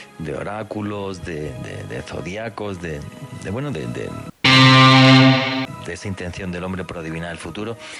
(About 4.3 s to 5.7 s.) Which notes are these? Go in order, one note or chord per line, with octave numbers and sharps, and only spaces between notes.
C3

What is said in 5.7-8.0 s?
esa intención del hombre por adivinar el futuro.